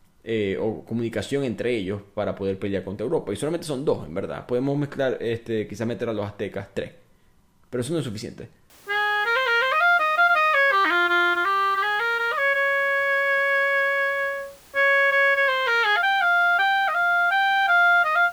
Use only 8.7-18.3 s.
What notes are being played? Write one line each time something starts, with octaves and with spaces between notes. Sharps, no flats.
G#4
A#4
C5
A#4
C5
D#5
F5
D#5
F5
F5
D#5
C#5
G4
D#4
F4
F4
F4
G4
G4
G#4
A#4
A#4
D#5
C#5
C#5
C#5
C#5
C#5
C5
A#4
G#4
F5
G5
F5
G5
D#5
F5
G5
F5
D#5
F5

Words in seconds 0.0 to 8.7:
eh, o comunicación entre ellos para poder pelear contra Europa. Y solamente son dos, en verdad. Podemos mezclar, este, quizás meter a los aztecas, tres. Pero eso no es suficiente.